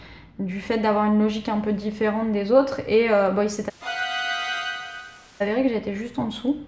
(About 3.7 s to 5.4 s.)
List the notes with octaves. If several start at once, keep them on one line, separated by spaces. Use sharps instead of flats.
F5 F#5 D#6 F#6 G6 B6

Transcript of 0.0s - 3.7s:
du fait d'avoir une logique un peu différente des autres et euh, bon, il s'est